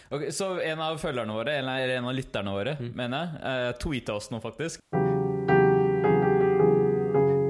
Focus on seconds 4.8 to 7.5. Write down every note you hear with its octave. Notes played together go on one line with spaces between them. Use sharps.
E2 C#3 F#3 G4
E2 C#3 F#3 G4
E2 C#3 F#3 G#4
G4
G4
E2 C#3 F#3 G#4
F#2 C#3 F#3 G#4